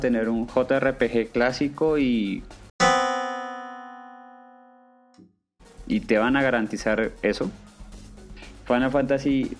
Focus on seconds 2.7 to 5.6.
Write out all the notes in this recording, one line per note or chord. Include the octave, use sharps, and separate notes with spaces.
B3 C4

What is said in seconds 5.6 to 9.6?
y te van a garantizar eso. Final Fantasy